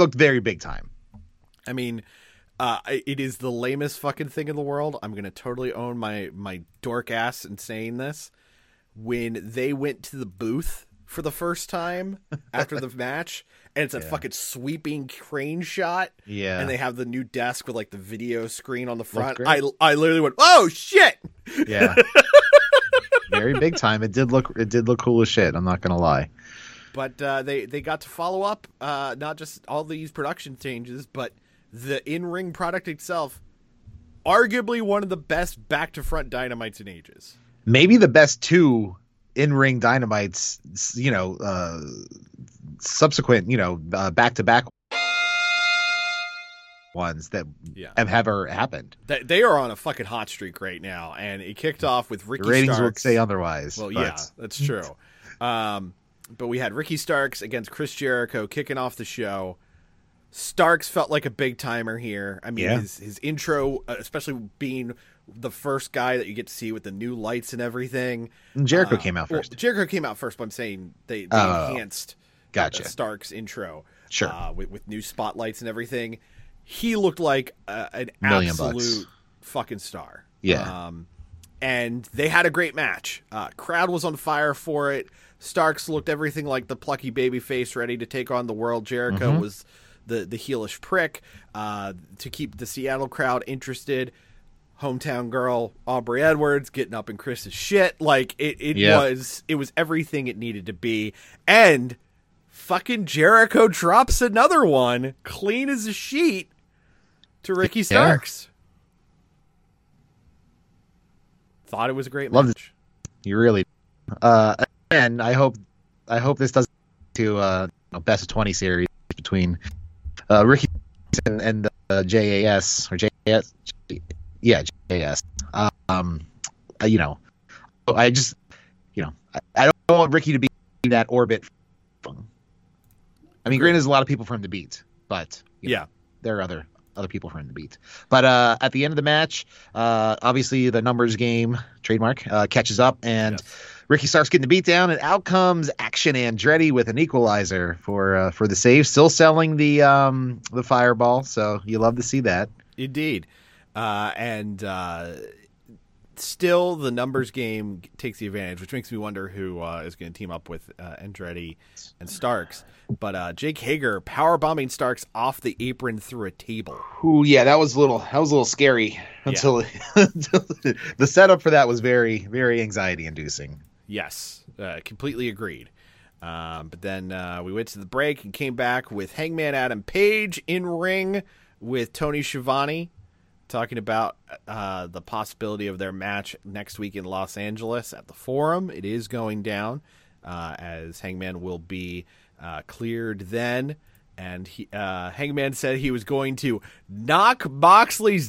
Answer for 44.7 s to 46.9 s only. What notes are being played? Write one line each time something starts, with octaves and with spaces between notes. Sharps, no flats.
F5 D#6